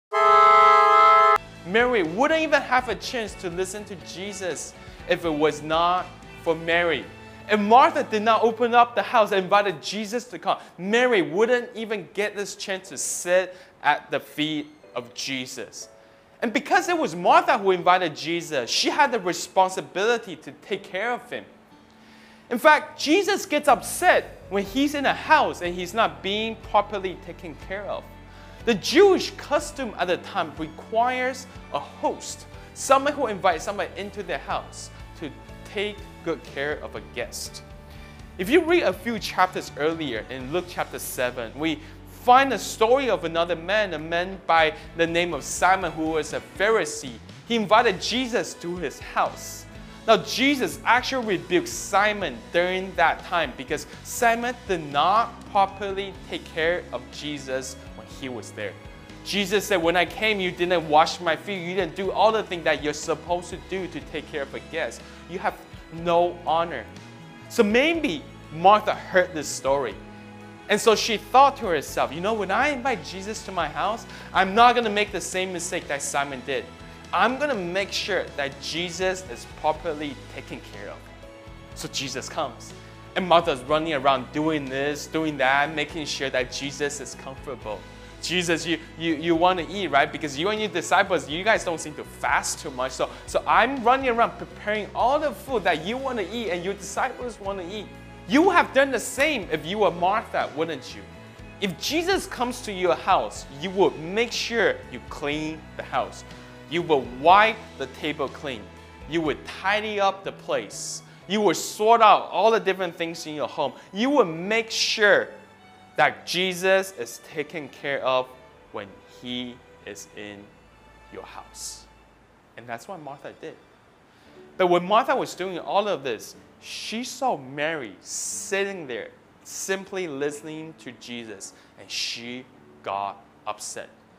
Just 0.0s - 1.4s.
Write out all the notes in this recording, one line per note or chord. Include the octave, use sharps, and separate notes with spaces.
G#4 A4 E5 C6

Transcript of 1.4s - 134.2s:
Mary wouldn't even have a chance to listen to Jesus if it was not for Mary. And Martha did not open up the house and invited Jesus to come. Mary wouldn't even get this chance to sit at the feet of Jesus. And because it was Martha who invited Jesus, she had the responsibility to take care of him. In fact, Jesus gets upset when he's in a house and he's not being properly taken care of. The Jewish custom at the time requires a host, someone who invites someone into their house to take good care of a guest. If you read a few chapters earlier in Luke chapter 7, we find the story of another man, a man by the name of Simon who was a Pharisee. He invited Jesus to his house. Now, Jesus actually rebuked Simon during that time because Simon did not properly take care of Jesus when he was there. Jesus said, When I came, you didn't wash my feet. You didn't do all the things that you're supposed to do to take care of a guest. You have no honor. So maybe Martha heard this story and so she thought to herself, you know, when I invite Jesus to my house, I'm not going to make the same mistake that Simon did. I'm to make sure that Jesus is properly taken care of. So Jesus comes. And Martha's running around doing this, doing that, making sure that Jesus is comfortable. Jesus, you, you, you want to eat, right? Because you and your disciples, you guys don't seem to fast too much. So, so I'm running around preparing all the food that you want to eat and your disciples want to eat. You would have done the same if you were Martha, wouldn't you? If Jesus comes to your house, you would make sure you clean the house. You will wipe the table clean. You will tidy up the place. You will sort out all the different things in your home. You will make sure that Jesus is taken care of when he is in your house. And that's what Martha did. But when Martha was doing all of this, she saw Mary sitting there, simply listening to Jesus, and she got upset.